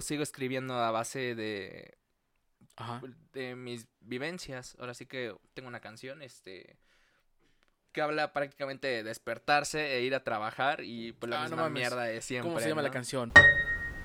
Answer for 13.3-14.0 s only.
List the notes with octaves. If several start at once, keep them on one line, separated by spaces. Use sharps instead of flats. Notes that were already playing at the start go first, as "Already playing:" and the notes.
A#6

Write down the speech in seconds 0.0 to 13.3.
Sigo escribiendo a base de, Ajá. de mis vivencias. Ahora sí que tengo una canción, este que habla prácticamente de despertarse e ir a trabajar y pues la Ah, misma mierda de siempre. ¿Cómo se llama la canción?